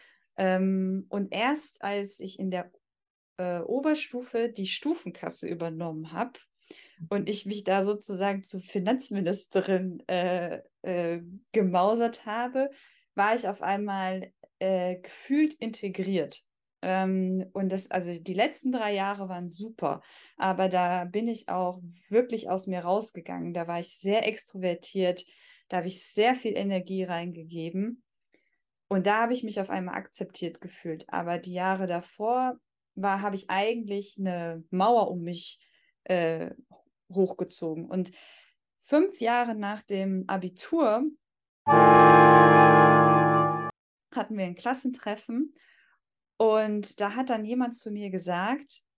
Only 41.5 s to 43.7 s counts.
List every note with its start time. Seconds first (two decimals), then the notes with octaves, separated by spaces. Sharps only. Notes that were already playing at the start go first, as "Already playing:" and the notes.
41.70 A2 D#3 F4 D5 G5 G#5